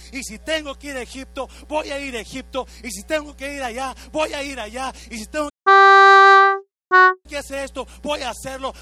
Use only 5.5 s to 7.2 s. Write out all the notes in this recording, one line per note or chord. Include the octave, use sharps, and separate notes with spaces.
G4
F#4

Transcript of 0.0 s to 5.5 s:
y si tengo que ir a Egipto, voy a ir a Egipto y si tengo que ir allá, voy a ir allá y si tengo